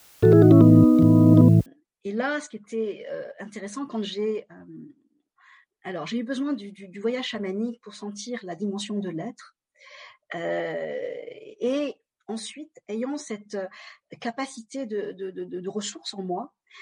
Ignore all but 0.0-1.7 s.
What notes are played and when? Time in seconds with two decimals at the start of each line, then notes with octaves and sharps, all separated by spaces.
0.22 A2 E3 F#4 A4
0.32 E4 G#4
0.42 D#4 F#4
0.51 C#4 E4
0.61 B3 D#4
0.99 A2 E3
1.37 B3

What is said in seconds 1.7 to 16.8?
et là, ce qui était euh, intéressant quand j'ai euh, alors j'ai eu besoin du, du, du, voyage chamanique pour sentir la dimension de l'être. Euh, et ensuite, ayant cette capacité de, ressources en moi,